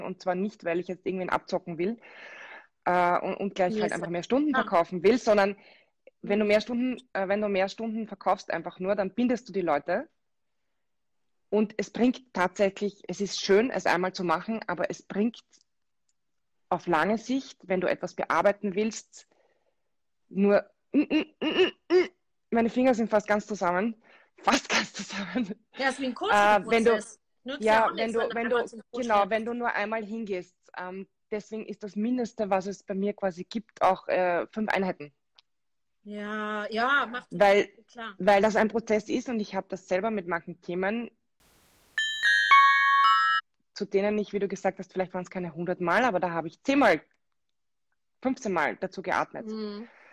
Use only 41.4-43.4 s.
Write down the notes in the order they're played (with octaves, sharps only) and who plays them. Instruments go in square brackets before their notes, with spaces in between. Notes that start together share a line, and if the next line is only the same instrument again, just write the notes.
[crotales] A6 G7
G6 G#6 A#6
[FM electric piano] C#6
[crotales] E6